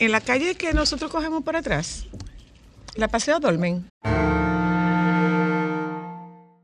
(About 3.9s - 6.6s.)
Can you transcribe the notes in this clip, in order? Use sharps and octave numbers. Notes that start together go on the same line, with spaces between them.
D2 A2 D#3 F3 A#3 A5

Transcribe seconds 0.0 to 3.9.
En la calle que nosotros cogemos por atrás. La Paseo Dolmen.